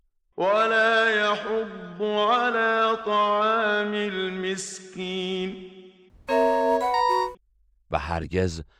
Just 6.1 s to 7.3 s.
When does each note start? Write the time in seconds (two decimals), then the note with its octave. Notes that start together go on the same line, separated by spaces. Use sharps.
6.29 C4 A#4 C#5 E5 A#5
6.81 B4 F#5 B5
6.94 A#5
7.08 F#4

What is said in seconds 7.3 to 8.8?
و هرگز